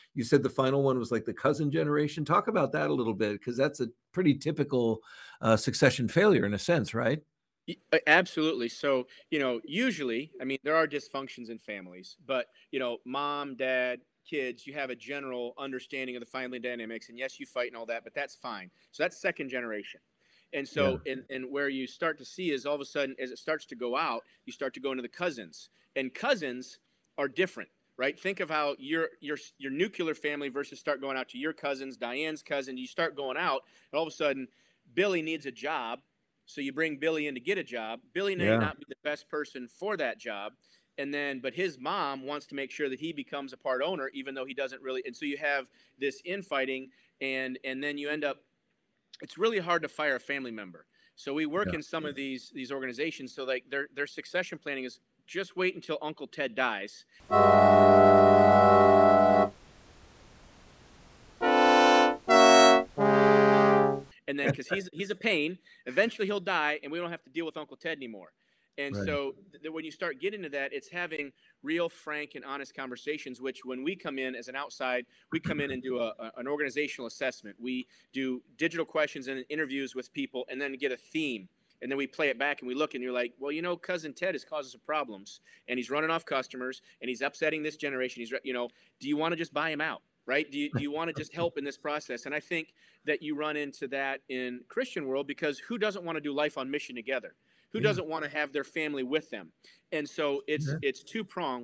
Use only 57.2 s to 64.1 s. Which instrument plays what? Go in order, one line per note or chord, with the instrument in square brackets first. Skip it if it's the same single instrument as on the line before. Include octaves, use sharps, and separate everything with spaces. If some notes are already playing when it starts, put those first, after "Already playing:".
[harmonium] G2 G#3 F#4 E5
[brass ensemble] C4 D4 F4 A4 B4
A#3 C#4 F#4 E5
C#3 G#3 G4